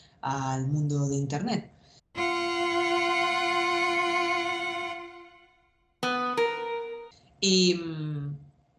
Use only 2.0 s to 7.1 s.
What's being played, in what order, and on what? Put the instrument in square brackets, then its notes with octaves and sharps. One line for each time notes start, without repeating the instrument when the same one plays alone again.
[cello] F4 F#5
[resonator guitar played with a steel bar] B3
A#4